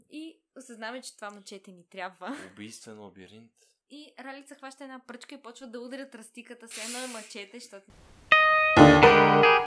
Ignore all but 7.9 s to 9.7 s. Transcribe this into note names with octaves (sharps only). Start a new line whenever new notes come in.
D#5
D#2 D3
D3 G#3 G4 A#4 F#5 B5
G4 G#4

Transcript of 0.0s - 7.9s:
И осъзнаваме, че това мачете ни трябва. Убийствен лабиринт. И Ралица хваща една пръчка и почва да удря тръстиката с едно е мачете, защото